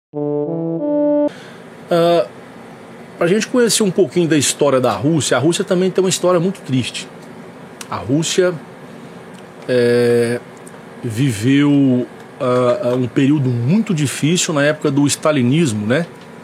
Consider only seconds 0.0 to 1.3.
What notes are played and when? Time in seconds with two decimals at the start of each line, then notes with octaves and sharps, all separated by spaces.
0.14 D3
0.47 E3
0.79 D4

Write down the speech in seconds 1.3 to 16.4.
Ah, pra gente conhecer um pouquinho da história da Rússia, a Rússia também tem uma história muito triste. A Rússia é, viveu ah, um período muito difícil na época do stalinismo, né?